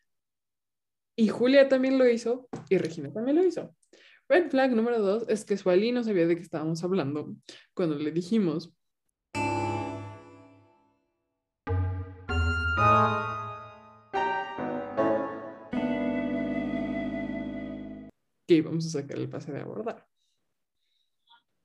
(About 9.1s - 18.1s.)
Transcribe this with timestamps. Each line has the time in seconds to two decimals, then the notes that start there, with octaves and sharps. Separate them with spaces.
9.35 C#2 G#2 E3 D4
11.67 F#2
12.29 E2 F6
12.77 A2 G#3 A3 D#6
14.13 G4 G5 A#5
14.58 G#1 B3
14.97 G#1 A2 C#4
15.73 G#1 G#3 A#3 B3 D4 E5